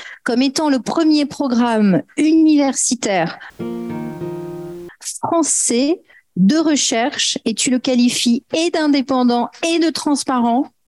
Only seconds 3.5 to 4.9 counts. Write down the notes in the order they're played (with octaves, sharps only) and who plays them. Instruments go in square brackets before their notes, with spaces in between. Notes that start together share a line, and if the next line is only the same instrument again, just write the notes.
[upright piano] F3 [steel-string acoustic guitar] A#3
[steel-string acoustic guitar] D#3
[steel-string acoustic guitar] D#3 [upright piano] F3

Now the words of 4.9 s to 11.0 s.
français de recherche et tu le qualifies et d'indépendant et de transparent